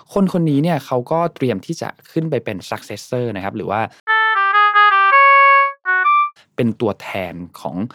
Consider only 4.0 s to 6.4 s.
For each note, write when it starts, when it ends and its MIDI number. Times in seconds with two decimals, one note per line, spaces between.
4.08 4.32 69
4.35 4.52 67
4.53 4.68 68
4.74 4.88 68
4.91 5.12 67
5.12 5.66 73
5.86 6.03 66
6.04 6.23 86